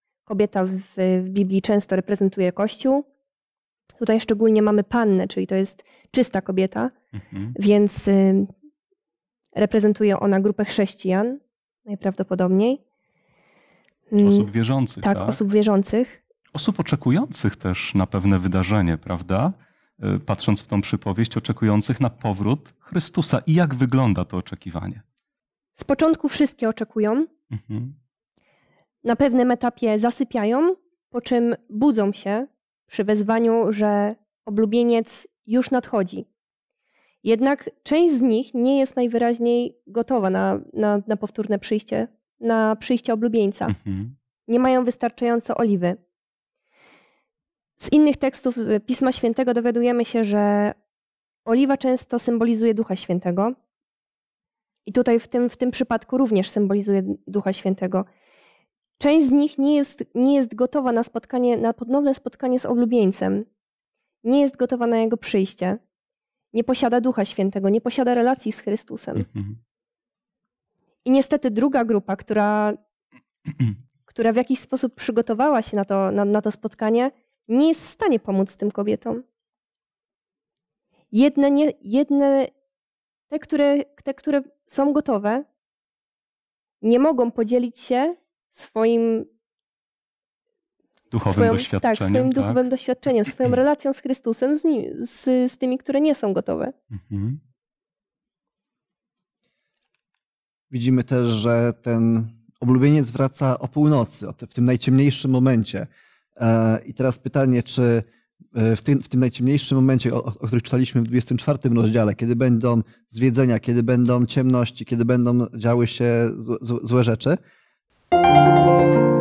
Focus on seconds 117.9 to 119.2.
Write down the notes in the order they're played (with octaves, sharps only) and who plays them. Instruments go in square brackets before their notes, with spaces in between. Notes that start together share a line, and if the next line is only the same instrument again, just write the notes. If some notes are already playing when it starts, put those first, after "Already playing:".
[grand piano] F3 F5
G5
D3
F5
F3 G5
F5
F3 C5
D3 C5
A#3